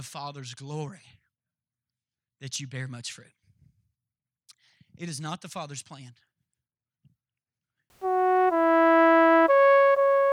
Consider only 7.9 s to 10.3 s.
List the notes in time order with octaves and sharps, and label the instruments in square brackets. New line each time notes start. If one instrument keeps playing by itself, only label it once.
[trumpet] F#4
E4
C#5
C#5